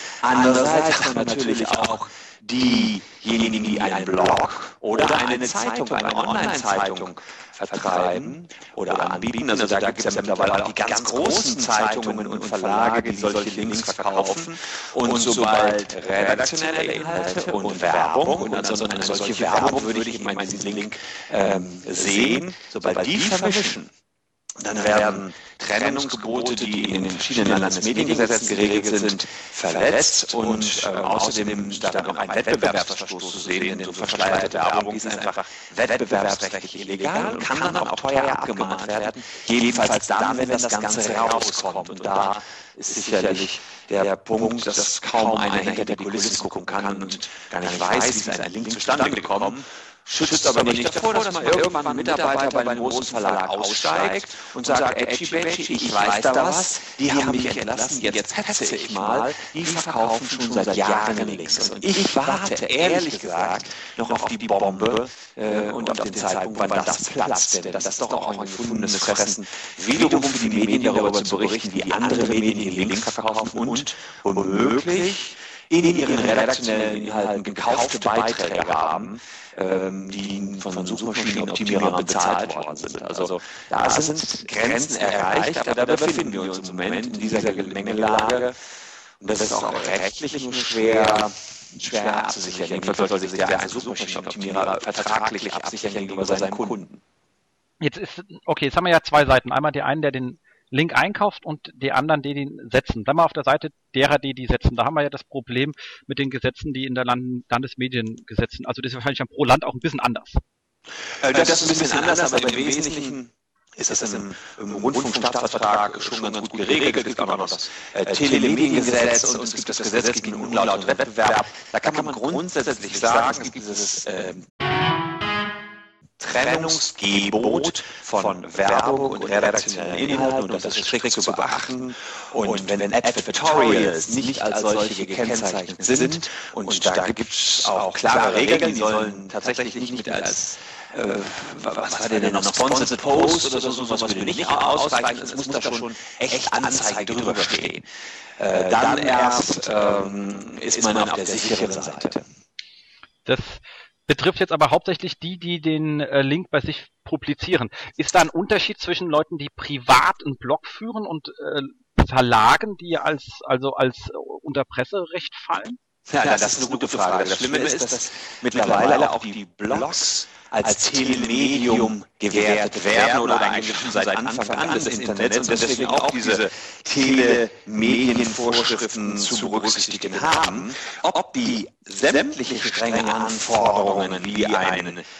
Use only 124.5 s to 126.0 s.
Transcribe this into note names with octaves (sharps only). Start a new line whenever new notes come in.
C#3 F#4
D#3
E3
E4
G#3